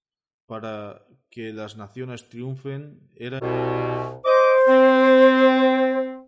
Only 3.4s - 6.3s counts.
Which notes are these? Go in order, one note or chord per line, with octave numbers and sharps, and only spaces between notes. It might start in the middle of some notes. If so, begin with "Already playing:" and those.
C2 B2
C5 D#5 D6
C4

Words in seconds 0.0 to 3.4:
para que las naciones triunfen era